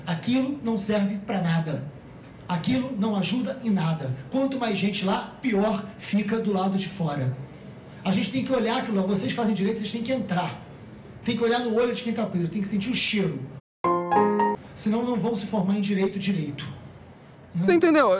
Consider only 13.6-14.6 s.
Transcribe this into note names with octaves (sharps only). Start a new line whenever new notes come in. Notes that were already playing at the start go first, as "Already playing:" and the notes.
F3 C6
G#5
G#3 A#5
A#5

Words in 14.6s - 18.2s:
Senão não vão se formar em direito direito. Você entendeu?